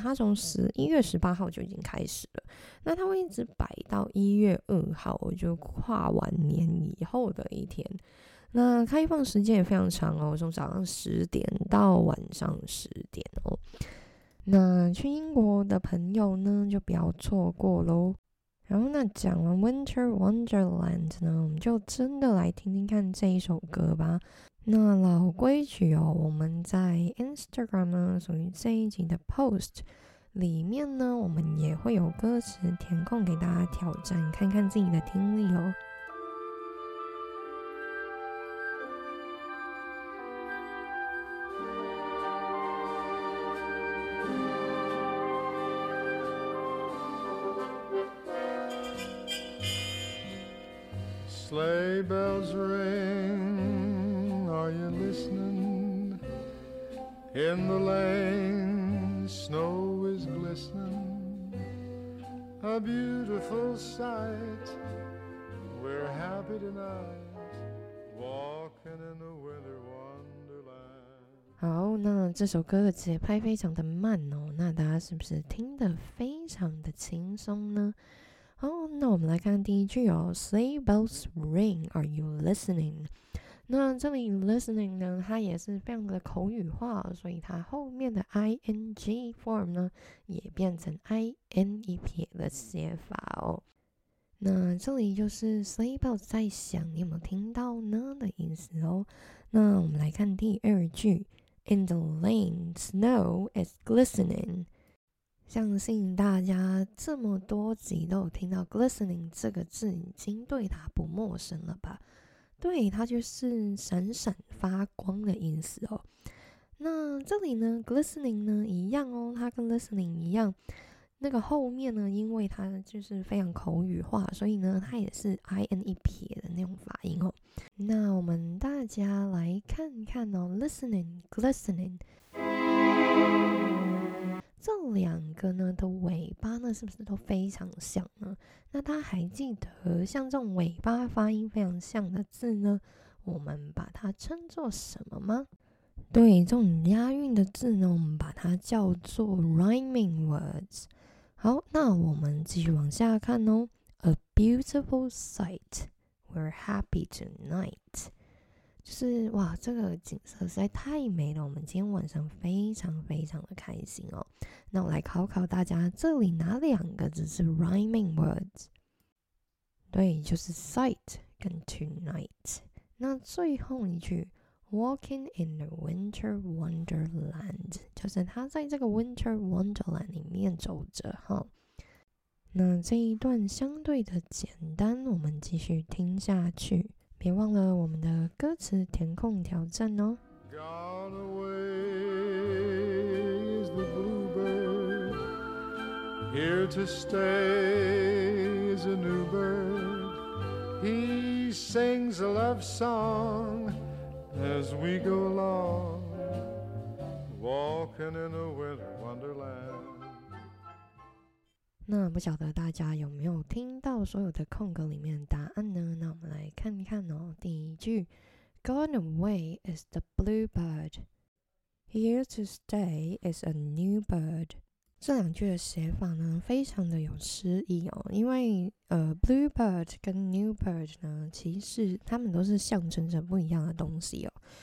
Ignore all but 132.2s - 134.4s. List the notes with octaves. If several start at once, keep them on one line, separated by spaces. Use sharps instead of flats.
G#3 C4 E4 G#4 C5
F#3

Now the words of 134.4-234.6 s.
这两个呢的尾巴呢，是不是都非常像呢？那大家还记得像这种尾巴发音非常像的字呢，我们把它称作什么吗？对，这种押韵的字呢，我们把它叫做 rhyming words。好，那我们继续往下看哦。A beautiful sight, we're happy tonight。就是哇，这个景色实在太美了，我们今天晚上非常非常的开心哦。那我来考考大家，这里哪两个字是 rhyming words？对，就是 sight 跟 tonight。那最后一句。Walking in the winter wonderland，就是他在这个 winter wonderland 里面走着哈。那这一段相对的简单，我们继续听下去。别忘了我们的歌词填空挑战哦。Gone away is the bluebird. Here to stay is a new bird. He sings a love song as we go along, walking in a winter wonderland. 那不晓得大家有没有听到所有的空格里面的答案呢？那我们来看看哦。第一句，Gone away is the bluebird. Here to stay is a new bird. 这两句的写法呢，非常的有诗意哦。因为呃，bluebird 跟 new bird 呢，其实它们都是象征着不一样的东西哦。